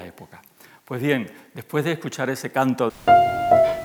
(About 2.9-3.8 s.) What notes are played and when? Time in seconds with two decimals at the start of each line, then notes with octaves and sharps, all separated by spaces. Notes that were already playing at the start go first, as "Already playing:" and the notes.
3.08 F5
3.51 E5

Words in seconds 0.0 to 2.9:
época. Pues bien, después de escuchar ese canto